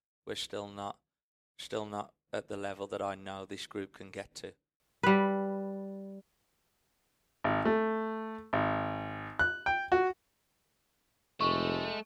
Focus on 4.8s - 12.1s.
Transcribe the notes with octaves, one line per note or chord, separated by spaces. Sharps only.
G3 B4
G#1
A3
G#1
F#6
G5
F#4
F1 G#3 A3 C#6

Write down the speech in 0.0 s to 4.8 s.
We're still not still not at the level that I know this group can get to,